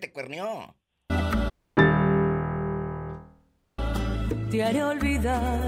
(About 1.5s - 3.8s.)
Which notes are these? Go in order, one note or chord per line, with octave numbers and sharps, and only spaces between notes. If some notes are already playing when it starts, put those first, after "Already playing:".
D#1 G3 A6